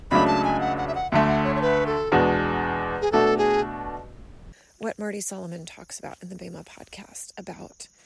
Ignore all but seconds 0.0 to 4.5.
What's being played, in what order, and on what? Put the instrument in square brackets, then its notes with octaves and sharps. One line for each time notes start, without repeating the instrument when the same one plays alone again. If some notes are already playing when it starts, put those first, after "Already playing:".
[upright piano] C#2 C#3 F#3 A3 D4 [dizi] B5
[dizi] A5
G#5
F#5
F#5
E5
F#5
[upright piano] D2 D3 A3 [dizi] E5
[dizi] F#5
C#5
C#5
B4
A4
[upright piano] E2 B2 G#3 D4 F#4
[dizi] G#4
[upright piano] B2 A3 D4 F#4 [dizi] A4
[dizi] G#4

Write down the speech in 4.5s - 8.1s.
what Marty Solomon talks about in the Bema podcast about